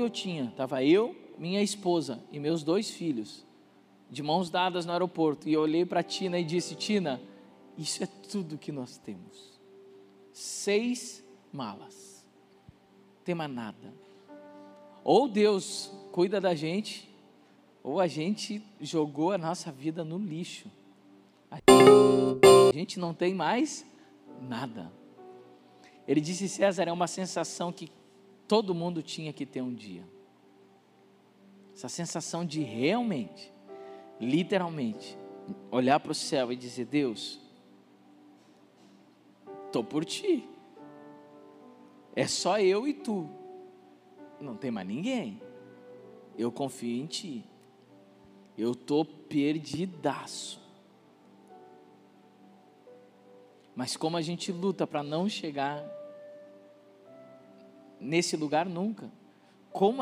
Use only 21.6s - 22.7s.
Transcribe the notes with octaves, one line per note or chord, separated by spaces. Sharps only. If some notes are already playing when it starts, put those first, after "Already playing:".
C3 G3 C4 F4 G4
G4
G#4
C3 G3 C4 F4 G4